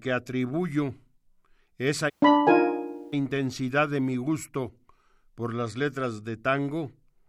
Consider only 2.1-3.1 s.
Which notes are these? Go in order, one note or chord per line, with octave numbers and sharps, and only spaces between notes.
D4 B5
D#4 F4 A#4 G#5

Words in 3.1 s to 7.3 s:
intensidad de mi gusto por las letras de tango